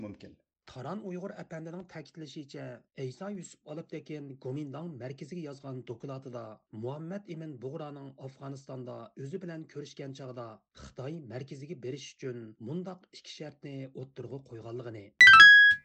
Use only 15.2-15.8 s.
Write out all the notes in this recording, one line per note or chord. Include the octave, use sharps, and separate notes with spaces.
B6
G6
E6
G#6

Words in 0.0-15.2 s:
mümkün. Taran Uyg'ur apandining ta'kidlashicha, Aysa Yusuf Olibtekin Gomindang markaziga yozgan dokladida Muhammad Ibn Bug'raning Afg'onistonda o'zi bilan ko'rishgan chog'da Xitoy markaziga berish uchun mundaq ikki shartni o'ttirg'i qo'yganligini